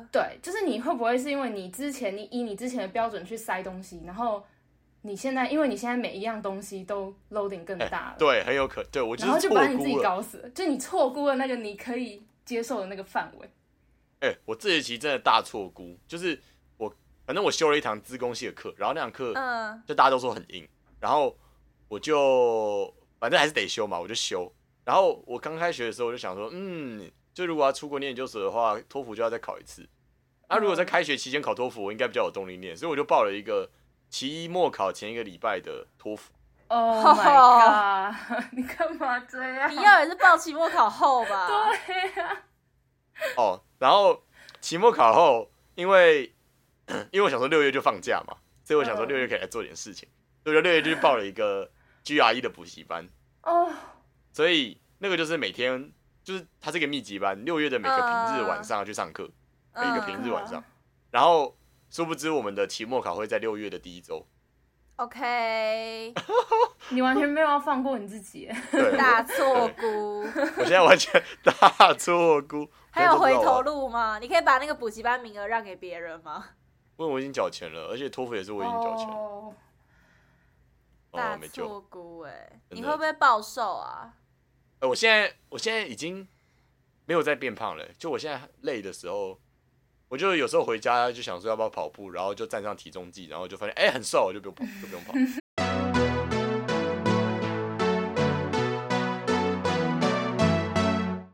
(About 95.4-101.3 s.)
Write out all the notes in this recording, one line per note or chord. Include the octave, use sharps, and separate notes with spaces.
F#2 F#3 B3 E5
E2 B2 B3 B4
B2 A3 A4
F#2 E3 A3 B4
A2 F#3 A3 B4
A2 E3 A3
F#2 F#3 A3 A4
F#2 D3 F#3 A3 B4
B2 B3 A4
B2 F#3 B3 B4
F#2 F#3 B3 A4
F#2 E3 B3 B4
B2 F#3 A3 D5
F#2 E3 A3 E5
F#2 F#3 A3 E5